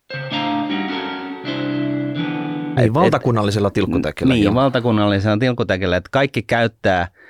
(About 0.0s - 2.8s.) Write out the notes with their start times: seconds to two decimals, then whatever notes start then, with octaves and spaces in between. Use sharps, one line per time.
0.10 C#3 C5
0.31 A2 D4 D#5 F5 A#5
0.70 G3 C#4 D#4 F#4
0.89 C#4 F#4 G4 A4 A#4
1.44 C2 D4 E4 C5
2.16 D3 E3 F3 B3